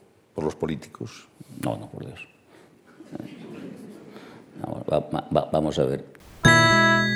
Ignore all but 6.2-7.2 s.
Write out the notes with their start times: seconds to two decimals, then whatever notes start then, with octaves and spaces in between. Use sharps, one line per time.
6.45 G2 A#2 D#3 E4 G#6 B6
6.70 B2 G#3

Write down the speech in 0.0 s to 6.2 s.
por los políticos? No, no, por Dios. Vamos, a ver.